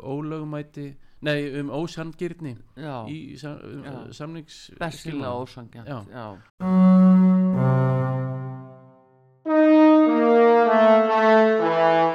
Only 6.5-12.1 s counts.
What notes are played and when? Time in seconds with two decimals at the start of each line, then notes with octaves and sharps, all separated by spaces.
6.62 F#3
7.54 C3
9.47 D#4
10.07 A#3
10.66 A3
11.07 A3
11.60 E3